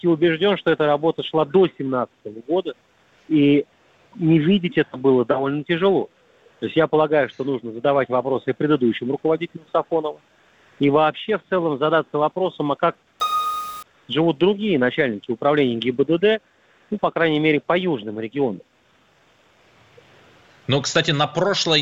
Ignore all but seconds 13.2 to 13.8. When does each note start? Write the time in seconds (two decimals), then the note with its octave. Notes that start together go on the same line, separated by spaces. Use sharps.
13.21 D#6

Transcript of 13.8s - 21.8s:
живут другие начальники управления ГИБДД, ну, по крайней мере, по южным регионам. Ну, кстати, на прошлой